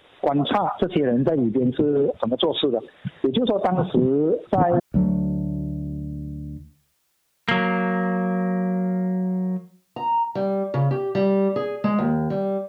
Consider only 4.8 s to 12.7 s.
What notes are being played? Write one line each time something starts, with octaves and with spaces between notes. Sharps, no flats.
D2 F#3 A3
F#3 A#3
A#5
G3
C#3
G4
G3
G#4
G#3
D#2
G3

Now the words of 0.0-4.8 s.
观察这些人在里边是怎么做事的。也就是说，当时在